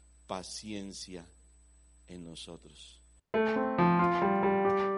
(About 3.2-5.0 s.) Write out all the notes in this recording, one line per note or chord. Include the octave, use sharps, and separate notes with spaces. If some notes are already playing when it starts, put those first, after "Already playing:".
A3
C4
F3
F4
G3
G3
G4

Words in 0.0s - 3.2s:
paciencia en nosotros.